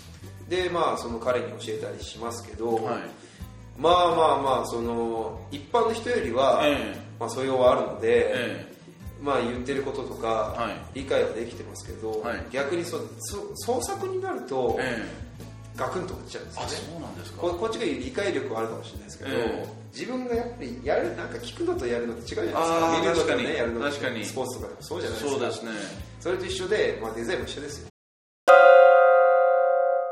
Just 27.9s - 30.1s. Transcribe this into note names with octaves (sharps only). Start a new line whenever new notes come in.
C5 C#5 F5 F#5 D#6 F6